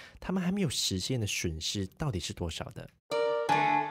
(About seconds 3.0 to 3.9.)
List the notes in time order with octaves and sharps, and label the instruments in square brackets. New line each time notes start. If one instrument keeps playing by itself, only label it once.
[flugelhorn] A#4 [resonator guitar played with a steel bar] D5
[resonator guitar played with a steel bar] D3 A3 [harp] G#5 [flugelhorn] A5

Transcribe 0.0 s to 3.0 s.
他们还没有实现的损失到底是多少的。